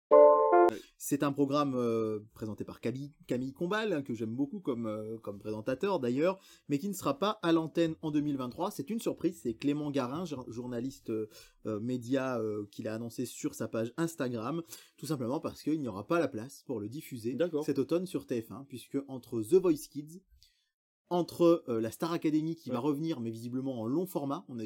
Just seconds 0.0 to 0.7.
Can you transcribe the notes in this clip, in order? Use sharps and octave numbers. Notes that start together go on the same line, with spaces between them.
D4 A4 C5 A5 C6
F4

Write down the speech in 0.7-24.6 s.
Ouais. C'est un programme euh, présenté par Camille, Camille Combal, hein, que j'aime beaucoup comme euh, comme présentateur d'ailleurs, mais qui ne sera pas à l'antenne en 2023. C'est une surprise. C'est Clément Garin, jour- journaliste euh, média, euh, qui l'a annoncé sur sa page Instagram, tout simplement parce qu'il n'y aura pas la place pour le diffuser cet automne sur TF1, puisque entre The Voice Kids entre euh, la Star Academy qui va revenir mais visiblement en long format, on a